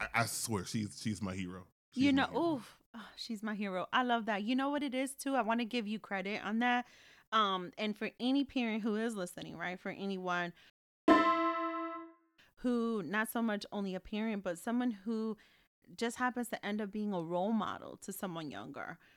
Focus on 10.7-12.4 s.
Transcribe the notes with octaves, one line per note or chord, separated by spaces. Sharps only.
E4 C6 A6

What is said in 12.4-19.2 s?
who not so much only a parent, but someone who just happens to end up being a role model to someone younger.